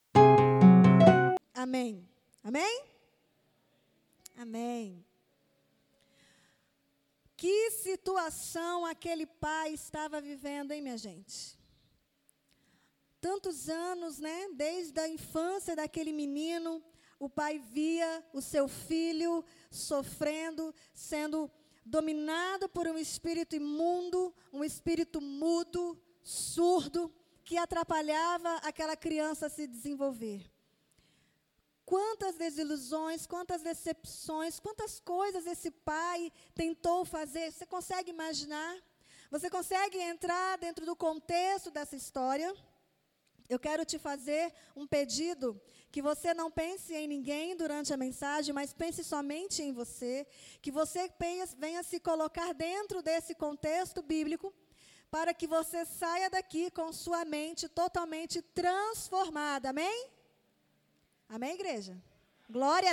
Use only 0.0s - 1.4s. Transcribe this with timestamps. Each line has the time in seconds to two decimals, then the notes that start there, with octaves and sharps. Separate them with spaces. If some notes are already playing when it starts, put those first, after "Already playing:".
0.15 C3 G#4 G#5
0.38 C3
0.61 F#3
0.84 C3
1.00 E5
1.06 C3 F#4 F#5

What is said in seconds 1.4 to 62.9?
Amém. Amém? Amém. Que situação aquele pai estava vivendo, hein, minha gente? Tantos anos, né? Desde a infância daquele menino, o pai via o seu filho sofrendo, sendo dominado por um espírito imundo, um espírito mudo, surdo, que atrapalhava aquela criança a se desenvolver. Quantas desilusões, quantas decepções, quantas coisas esse pai tentou fazer. Você consegue imaginar? Você consegue entrar dentro do contexto dessa história? Eu quero te fazer um pedido que você não pense em ninguém durante a mensagem, mas pense somente em você, que você venha se colocar dentro desse contexto bíblico, para que você saia daqui com sua mente totalmente transformada. Amém? Amém, igreja? Glória